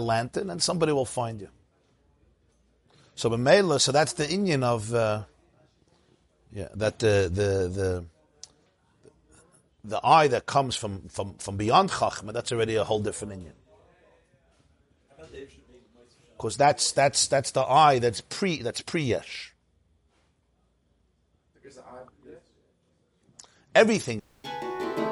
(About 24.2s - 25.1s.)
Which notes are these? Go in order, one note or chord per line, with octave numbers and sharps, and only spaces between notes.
B4 G#5 A5 C#6
F#4
C4 E4 G4 A4
G#3 A3 E4